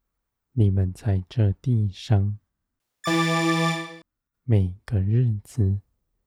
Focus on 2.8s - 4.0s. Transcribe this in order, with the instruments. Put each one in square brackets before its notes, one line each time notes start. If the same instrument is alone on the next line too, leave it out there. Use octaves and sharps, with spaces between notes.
[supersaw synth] E3 D6 A6